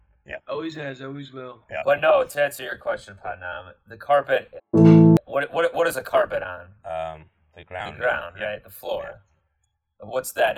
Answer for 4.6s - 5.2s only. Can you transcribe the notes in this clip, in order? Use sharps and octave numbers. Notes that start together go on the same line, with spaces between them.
A2 E3 A3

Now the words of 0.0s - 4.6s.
Yeah, always has, always will. Yeah. but no. To answer your question, Patnam, the carpet.